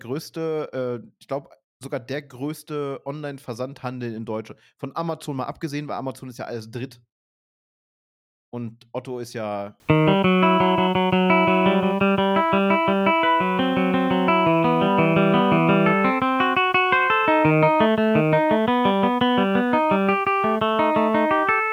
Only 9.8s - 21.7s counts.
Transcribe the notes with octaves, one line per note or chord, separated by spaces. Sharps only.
D#3
G3
F#3
E4
F#3
F#3
F#3
F#3
E4
F#3
G3
G3
G3
G3
E4
G3
E4
G3
E4
B4
F#3
C4
F#3
C4
F#3
E4
E3
B3
G3
E3
G3
B3
E3
G3
A4
C4
C4
F#4
F#4
F#4
C5
A4
D#4
D#3
D#4
A3
A3
D#3
D#4
A3
B3
G3
B3
B3
G3
B3
D#4
G3
G4
G4
A3
A3
D#4
A3
D#4
G4
A4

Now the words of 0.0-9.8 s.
größte, äh, ich glaube, sogar der größte Online-Versandhandel in Deutschland. Von Amazon mal abgesehen, weil Amazon ist ja alles dritt. Und Otto ist ja,